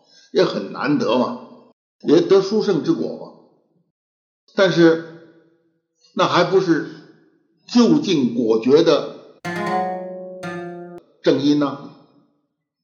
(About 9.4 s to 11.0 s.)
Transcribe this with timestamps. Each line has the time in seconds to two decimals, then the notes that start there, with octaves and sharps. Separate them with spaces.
9.45 F3
9.56 G#3
9.66 F#3
10.43 F3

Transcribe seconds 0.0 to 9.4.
也很难得嘛，也得殊胜之果嘛。但是那还不是究竟果决的